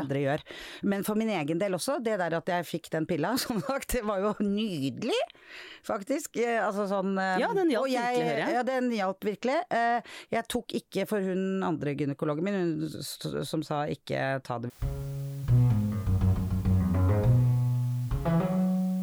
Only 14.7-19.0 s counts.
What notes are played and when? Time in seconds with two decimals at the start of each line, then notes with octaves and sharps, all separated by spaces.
14.82 C#3
15.48 B2
15.70 G#2
15.91 F#2
16.06 F#2
16.21 F#2
16.36 F#2
16.50 F#2
16.65 F#2
16.80 E2
16.94 F#2
17.08 G#2
17.23 B2
18.11 C#3
18.25 E3
18.40 F#3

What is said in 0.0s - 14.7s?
andre gjør. Men for min egen del også, det der at jeg fikk den pilla, som sagt, det var jo nydelig, faktisk. Eh, Altså sånn eh, Ja, den hjalp jeg- virkelig, hører jeg. Ja, den hjalp virkelig. Eh, Jeg tok ikke for hun andre gynekologen min, hun som sa ikke ta det